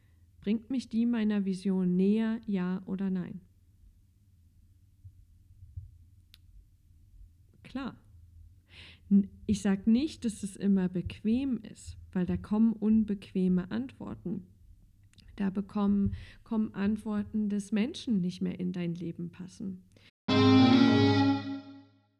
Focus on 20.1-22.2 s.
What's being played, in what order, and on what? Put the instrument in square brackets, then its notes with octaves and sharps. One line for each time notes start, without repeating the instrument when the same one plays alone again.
[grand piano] G#2 [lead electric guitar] C4
[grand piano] A#2
[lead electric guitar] C#4
[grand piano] G#2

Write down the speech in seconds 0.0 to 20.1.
Bringt mich die meiner Vision näher, ja oder nein? Klar. Ich sage nicht, dass es immer bequem ist, weil da kommen unbequeme Antworten. Da bekommen, kommen Antworten, dass Menschen nicht mehr in dein Leben passen.